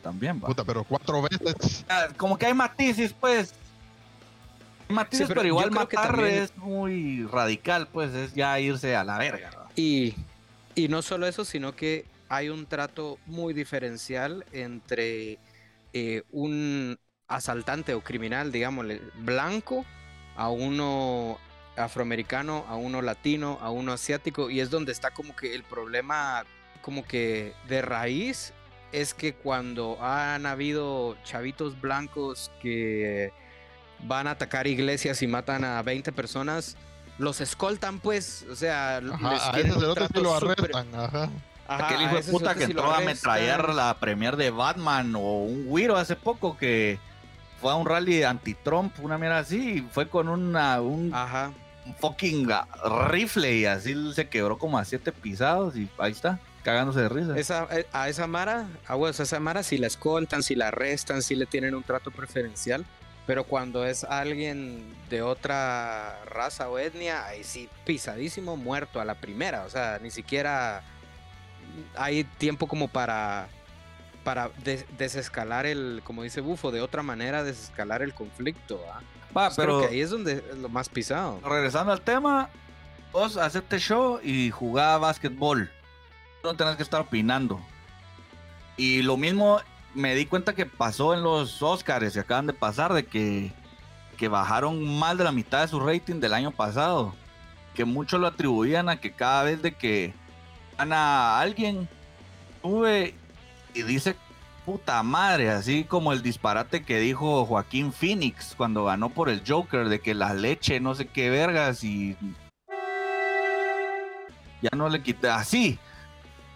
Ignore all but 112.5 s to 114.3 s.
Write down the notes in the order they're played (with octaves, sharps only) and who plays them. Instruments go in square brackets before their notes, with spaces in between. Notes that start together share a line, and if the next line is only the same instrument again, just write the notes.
[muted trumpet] F#4 [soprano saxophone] G4 [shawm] E5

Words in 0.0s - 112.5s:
también. ¿va? Puta, pero cuatro veces. Como que hay matices pues. Hay matices, Sí, pero pero, igual matar también- es muy radical, pues es ya irse a la verga. ¿va? Y, y no solo eso, sino que hay un trato muy diferencial entre eh, un asaltante o criminal, digámosle, blanco a uno afroamericano, a uno latino, a uno asiático, y es donde está como que el problema como que de raíz es que cuando han habido chavitos blancos que van a atacar iglesias y matan a 20 personas, los escoltan pues, o sea, les Ajá, a cerote sí trato lo arrestan. Ajá. Ajá, Aquel a hijo de puta que entró a ametrallar la premier de Batman o un Wiro hace poco que fue a un rally anti-Trump, una mierda así, y fue con una, un, Ajá. Fucking rifle y así se quebró como a siete pisados y ahí está, cagándose de risa. Eh, a esa Mara, a huevos, a esa Mara si la escoltan, si la arrestan, si le tienen un trato preferencial. Pero cuando es alguien de otra raza o etnia, ahí sí, pisadísimo, muerto a la primera. O sea, ni siquiera hay tiempo como para, para des- desescalar el, como dice Bufo, de otra manera desescalar el conflicto. ¿ah? Va, Pues creo pero que ahí es donde es lo más pisado. regresando al tema, vos hacete show y jugá básquetbol. No tenés que estar opinando. Y lo mismo me di cuenta que pasó en los Oscars que acaban de pasar, de que, que bajaron más de la mitad de su rating del año pasado. Que muchos lo atribuían a que cada vez de que gana alguien, sube y dice puta madre, así como el disparate que dijo Joaquín Phoenix cuando ganó por el Joker, de que la leche, no sé qué vergas, y